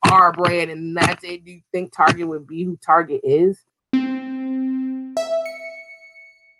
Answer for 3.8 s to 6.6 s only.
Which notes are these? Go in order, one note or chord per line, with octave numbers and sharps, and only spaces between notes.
C4
E5
C#7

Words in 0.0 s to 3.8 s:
our brand and that's it, do you think Target would be who Target is?